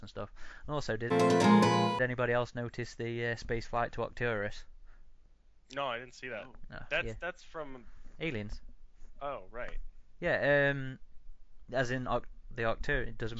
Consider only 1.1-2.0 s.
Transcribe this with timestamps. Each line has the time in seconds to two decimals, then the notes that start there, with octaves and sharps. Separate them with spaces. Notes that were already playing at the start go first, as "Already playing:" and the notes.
Already playing: A#2 F3 A3 C4
1.19 C5
1.30 B4
1.40 A#2 F3 G#3 A#4
1.62 B4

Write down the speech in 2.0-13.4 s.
anybody else notice the uh, space flight to Arcturus? no, I didn't see that. Oh. No, That's yeah. that's from. aliens. Oh, right. Yeah, um, as in Oc- the Octur. It doesn't